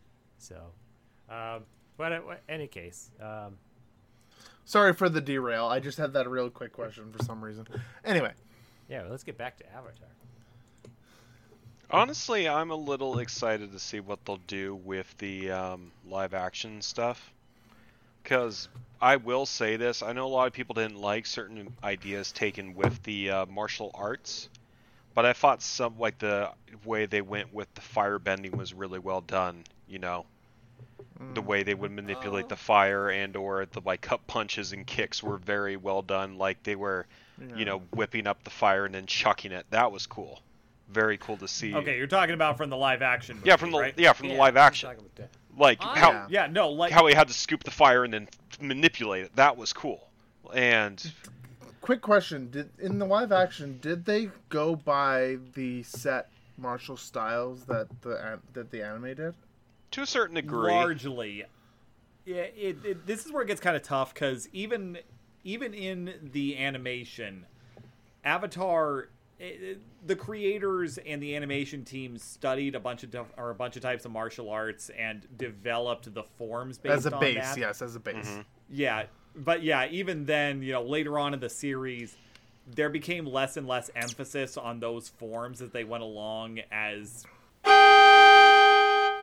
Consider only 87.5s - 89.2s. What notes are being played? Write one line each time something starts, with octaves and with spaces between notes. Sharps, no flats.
G#4 G5